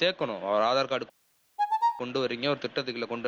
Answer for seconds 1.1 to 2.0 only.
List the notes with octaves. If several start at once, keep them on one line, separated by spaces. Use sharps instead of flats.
G#5
A5
A#5